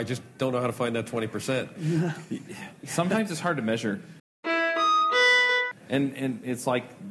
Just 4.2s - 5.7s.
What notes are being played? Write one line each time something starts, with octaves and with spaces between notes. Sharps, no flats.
E4
D#6
B4